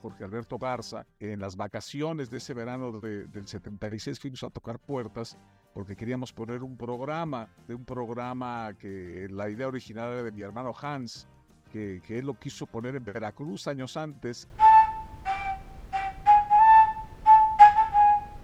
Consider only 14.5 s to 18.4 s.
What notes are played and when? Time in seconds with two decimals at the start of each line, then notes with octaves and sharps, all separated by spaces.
14.60 A5
15.26 G5
15.93 G5
16.26 G#5
16.50 G#5
16.59 A5
17.26 A5
17.59 G#5
17.76 A5
17.92 G#5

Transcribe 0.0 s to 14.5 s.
Jorge Alberto Garza, en las vacaciones de ese verano del 76 fuimos a tocar puertas porque queríamos poner un programa, de un programa que la idea original era de mi hermano Hans, que, él lo quiso poner en Veracruz años antes